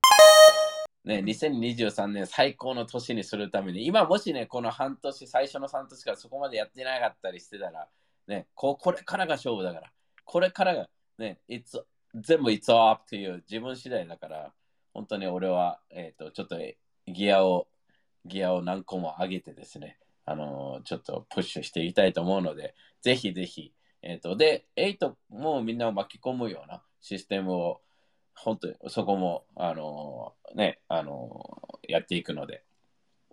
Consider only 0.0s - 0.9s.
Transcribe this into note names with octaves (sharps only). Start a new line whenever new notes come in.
C6
G#5
D#5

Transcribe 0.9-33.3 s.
ね、2023年最高の年にするために、今もしね、この半年、最初の半年からそこまでやってなかったりしてたら、ね、ここれからが勝負だから、これからが、ね、it's, 全部 it's up っていう自分次第だから、本当に俺は、えっ、と、ちょっとギアを、ギアを何個も上げてですね、あのちょっとプッシュしていきたいと思うので、ぜひぜひ、えっ、と、で、8もみんなを巻き込むようなシステムを、本当にそこも、あのね、あのやっていくので、